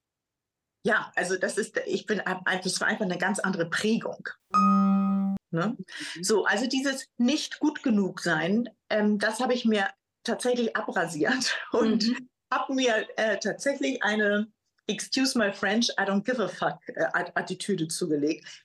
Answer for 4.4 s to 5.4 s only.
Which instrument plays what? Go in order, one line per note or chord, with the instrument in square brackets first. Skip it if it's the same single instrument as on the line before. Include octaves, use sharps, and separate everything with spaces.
[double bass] G3 [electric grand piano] D#6